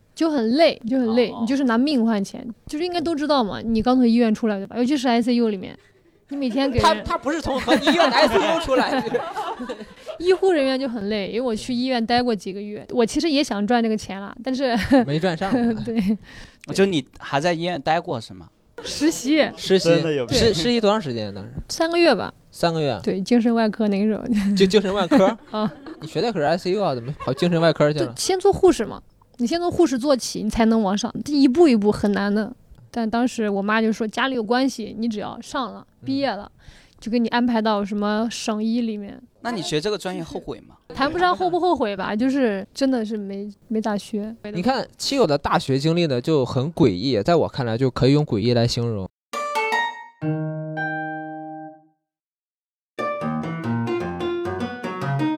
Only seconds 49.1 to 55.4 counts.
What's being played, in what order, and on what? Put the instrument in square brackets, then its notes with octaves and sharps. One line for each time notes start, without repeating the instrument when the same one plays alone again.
[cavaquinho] D5
A4
A#5
[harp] D#3
G5
[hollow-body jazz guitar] D5
D#2
E3
A#2
F4
F2
F4
F#2
B3
F#3
C#3
D#4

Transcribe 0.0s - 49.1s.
就很累，就很累，哦你就是拿命换钱，就是应该都知道嘛，你刚从医院出来对吧？尤其是 ICU 里面。你每天给他他不是从医院 ICU 出来的，医护人员就很累，因为我去医院待过几个月，我其实也想赚这个钱了，但是没赚上。对就你还在医院待过是吗？实习实习实实习多长时间？当时三个月吧，三个月，对精神外科那个时候，就精神外科啊。你学的可是 ICU 啊，怎么跑精神外科去了？就先做护士嘛，你先从护士做起，你才能往上，这一步一步很难的。但当时我妈就说家里有关系，你只要上了毕业了，就给你安排到什么省医里面。那你学这个专业后悔吗？谈不上后不后悔吧，就是真的是没没咋学。你看亲友的大学经历呢就很诡异，在我看来就可以用诡异来形容。